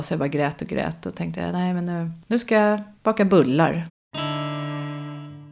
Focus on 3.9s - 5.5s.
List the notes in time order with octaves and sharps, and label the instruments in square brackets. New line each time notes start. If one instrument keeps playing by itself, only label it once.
[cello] D3 [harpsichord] D#4 E4